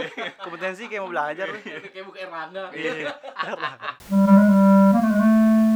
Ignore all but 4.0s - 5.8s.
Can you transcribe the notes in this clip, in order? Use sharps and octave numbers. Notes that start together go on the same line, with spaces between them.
G3
G3
G#3
G3
A#3
A3
G#3
A3